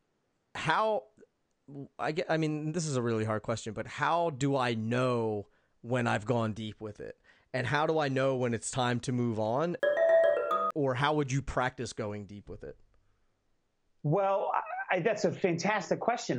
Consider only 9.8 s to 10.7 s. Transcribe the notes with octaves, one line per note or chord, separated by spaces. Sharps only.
D5
E5
E5
D5
B4
D#6